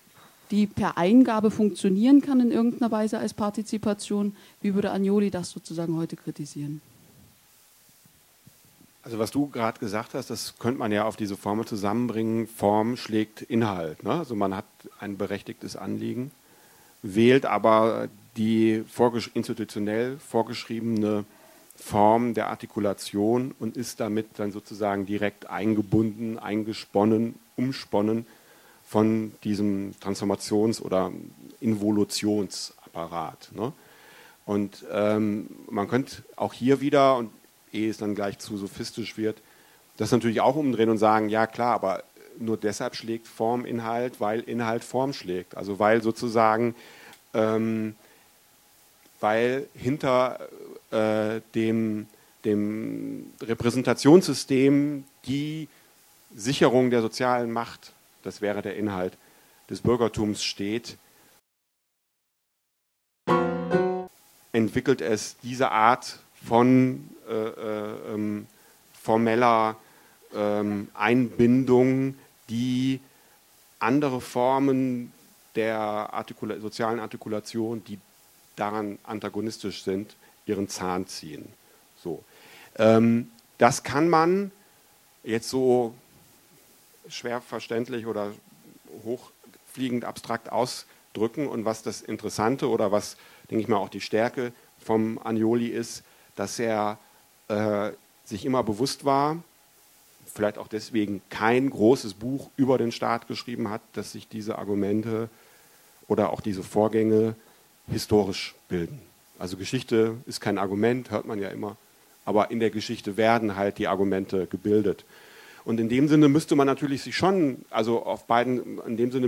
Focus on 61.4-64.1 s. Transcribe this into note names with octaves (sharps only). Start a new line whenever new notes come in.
F2 F3 B3 B5 C#6
F#3 F#4 C5